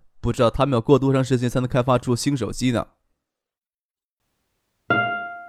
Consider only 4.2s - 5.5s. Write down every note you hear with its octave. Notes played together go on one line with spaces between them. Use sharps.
F5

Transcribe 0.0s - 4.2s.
不知道他们要过多长时间才能开发出新手机呢？”